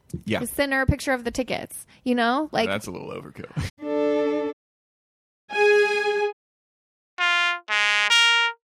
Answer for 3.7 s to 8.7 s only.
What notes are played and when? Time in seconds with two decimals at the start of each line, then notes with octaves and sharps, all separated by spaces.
3.82 D4 A4
5.53 G#4 G#5
7.19 F4
7.69 G#3
8.10 A#4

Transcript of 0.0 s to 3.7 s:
yeah, Send her a picture of the tickets. You know, like that's a little overkill.